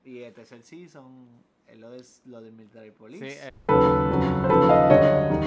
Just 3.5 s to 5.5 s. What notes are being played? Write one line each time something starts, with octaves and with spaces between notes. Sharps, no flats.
D#2 C#3 F#3 A4 B4
F2 C#3 F#3
C5
D#2 C#3 F3 A4 B4
D#5 F5
F#2 D3 G3 C#5 D#5
D#3 G3